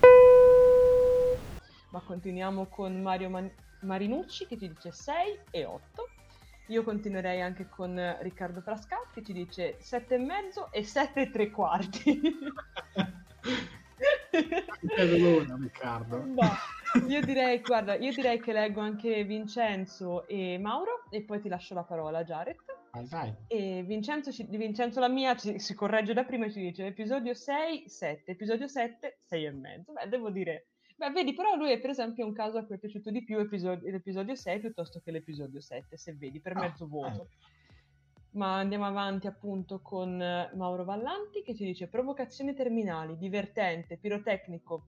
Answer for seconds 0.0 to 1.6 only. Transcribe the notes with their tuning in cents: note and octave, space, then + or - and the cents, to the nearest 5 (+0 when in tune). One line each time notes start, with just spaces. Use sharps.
B4 +20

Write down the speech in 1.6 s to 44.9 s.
Ma continuiamo con Mario Man- Marinucci che ci dice 6 e 8. Io continuerei anche con uh, Riccardo Frascatti che ci dice 7 e mezzo e 7 e tre quarti. Luna, Riccardo. No, io direi, guarda, io direi che leggo anche Vincenzo e Mauro e poi ti lascio la parola, Jared. Vai, vai. E Vincenzo, ci, Vincenzo la mia ci, si corregge da prima e ci dice episodio 6, 7, episodio 7, 6 e mezzo. Beh, devo dire... Beh, vedi, però lui è per esempio un caso a cui è piaciuto di più episodio, l'episodio 6 piuttosto che l'episodio 7, se vedi, per ah, mezzo voto. Eh. Ma andiamo avanti appunto con eh, Mauro Vallanti che ci dice provocazioni terminali, divertente, pirotecnico,